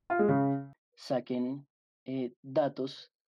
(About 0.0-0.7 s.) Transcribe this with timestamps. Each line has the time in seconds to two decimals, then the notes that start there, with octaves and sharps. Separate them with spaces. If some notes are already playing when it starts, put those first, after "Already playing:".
0.10 F4
0.19 G#3
0.29 C#3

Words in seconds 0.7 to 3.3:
saquen eh, datos